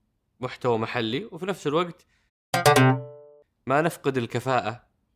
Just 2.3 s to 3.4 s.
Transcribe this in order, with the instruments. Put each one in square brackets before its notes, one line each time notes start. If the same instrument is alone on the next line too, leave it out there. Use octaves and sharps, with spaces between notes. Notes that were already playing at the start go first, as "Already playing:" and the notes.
[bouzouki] F3
D3
C3